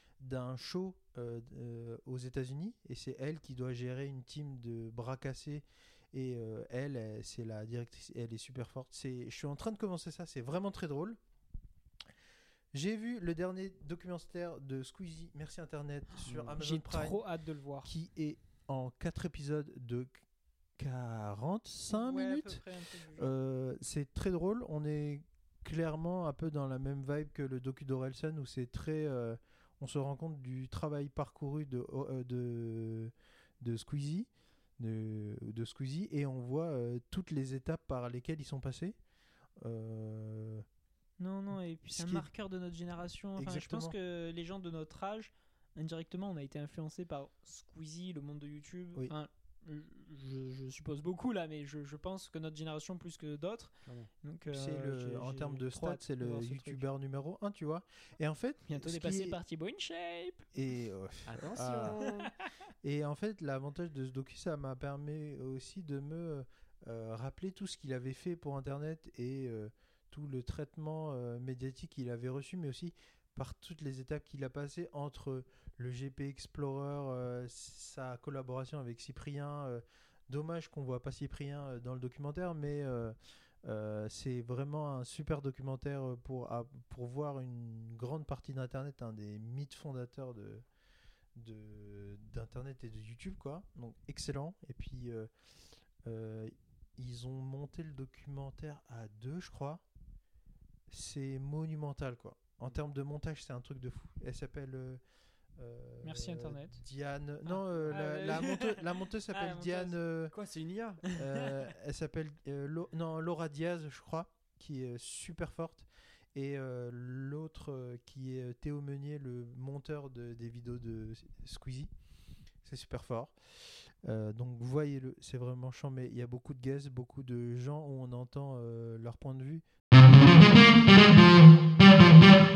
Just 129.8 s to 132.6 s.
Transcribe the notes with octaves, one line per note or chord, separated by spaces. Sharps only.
C3
C#3
F3
G#3
A#3
G3
G#3
F3
G3
F3
G3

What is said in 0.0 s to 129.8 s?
d'un show aux États-Unis, et c'est elle qui doit gérer une team de bras cassés. Et elle, elle, c'est la directrice, elle est super forte. Je suis en train de commencer ça, c'est vraiment très drôle. J'ai vu le dernier documentaire de Squeezie, merci Internet, sur Amazon J'ai Prime, trop hâte de le voir. qui est en 4 épisodes de 45 Ouais, minutes. Euh, c'est très drôle. On est clairement un peu dans la même vibe que le docu d'Orelsan où c'est très. euh, on se rend compte du travail parcouru de, euh, de, de Squeezie. De, de Squeezie et on voit euh, toutes les étapes par lesquelles ils sont passés. Euh, Non, non, et puis Ce c'est un est- marqueur de notre génération. Enfin, je pense que les gens de notre âge, indirectement, on a été influencés par Squeezie, le monde de YouTube. Oui. Enfin, je, je suppose beaucoup là, mais je, je pense que notre génération plus que d'autres. Donc, euh, c'est le, en termes de stats, c'est le youtubeur numéro 1, tu vois. Et en fait, Bientôt dépassé est- par Thibaut InShape. Et, euh, Attention et en fait, l'avantage de ce docu, ça m'a permis aussi de me euh, rappeler tout ce qu'il avait fait pour Internet et tout le traitement euh, médiatique qu'il avait reçu, mais aussi par toutes les étapes qu'il a passées entre le GP Explorer, euh, sa collaboration avec Cyprien. euh, dommage qu'on voit pas Cyprien dans le documentaire, mais c'est vraiment un super documentaire pour, pour voir une grande partie d'Internet, un des mythes fondateurs de d'internet et de YouTube quoi donc excellent et puis ils ont monté le documentaire à deux je crois c'est monumental quoi en termes de montage c'est un truc de fou elle s'appelle euh, euh, Merci, Internet. Diane non euh, Ah, la, ouais. la monteuse, Ah, s'appelle. Diane euh, Quoi, c'est une IA euh, elle s'appelle euh, Lo- non Laura Diaz, je crois, qui est super forte. Et euh, l'autre euh, qui est Théo Meunier, le monteur de- des vidéos de Squeezie. C'est super fort. Euh, donc voyez-le, c'est vraiment chiant, mais il y a beaucoup de guests, beaucoup de gens où on entend euh, leur point de vue,